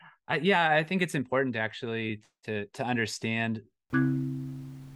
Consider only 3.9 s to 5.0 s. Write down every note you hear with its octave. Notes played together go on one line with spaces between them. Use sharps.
C#3 C4 E4 D6 F#6 G#6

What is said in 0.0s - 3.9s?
I, yeah, I think it's important actually to to understand